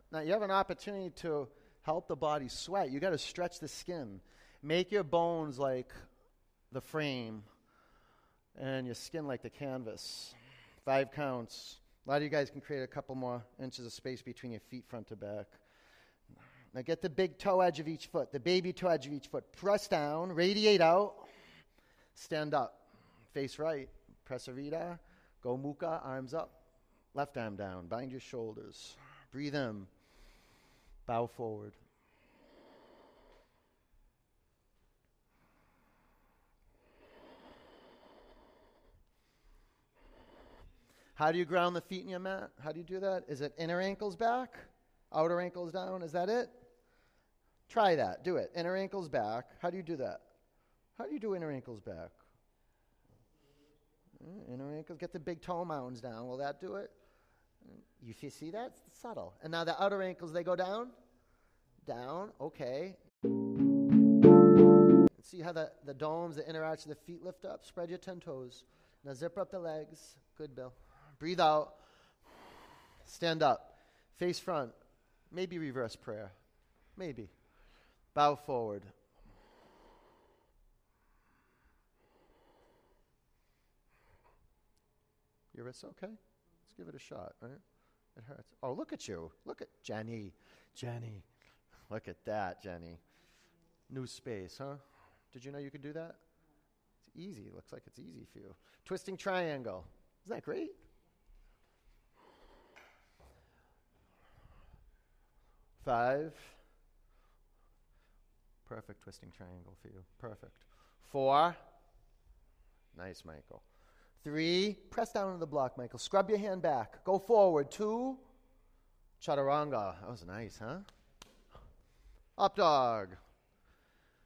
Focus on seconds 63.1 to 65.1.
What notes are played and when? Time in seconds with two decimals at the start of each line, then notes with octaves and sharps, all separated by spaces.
63.23 A#2 A3 C#4 G4 A#4
63.56 D3 A3 C#4
63.90 D3 A3 C#4
64.22 D3 G3 D4 F4 A4
64.56 D3 G3 D4 F4 A4
64.89 F3 A#3 C#4 E4